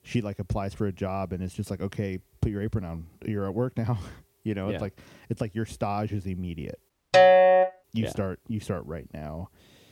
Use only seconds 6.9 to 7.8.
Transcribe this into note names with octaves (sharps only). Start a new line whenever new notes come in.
F#3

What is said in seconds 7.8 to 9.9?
You Yeah. start, you start right now.